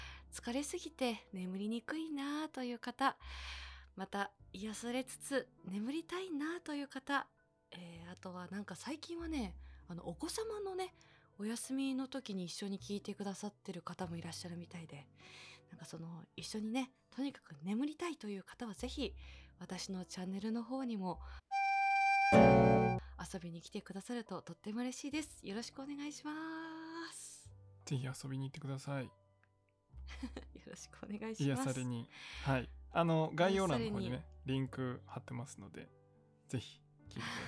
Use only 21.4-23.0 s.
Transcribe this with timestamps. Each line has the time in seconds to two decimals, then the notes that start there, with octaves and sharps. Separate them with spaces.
21.51 G5
22.32 B1 G2 C#3 F#3 A3 C4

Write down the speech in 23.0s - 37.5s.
遊びに来てくださるととっても嬉しいです。よろしくお願いします。ぜひ遊びに行ってください。よろしくお願いし癒ます。されに。はい。あの概要欄の方にねリンク貼ってますのでぜひ聞いて